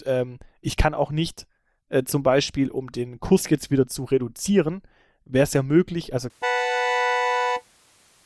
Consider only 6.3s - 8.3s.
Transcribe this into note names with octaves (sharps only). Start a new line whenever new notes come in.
B4 F#5 A5 B5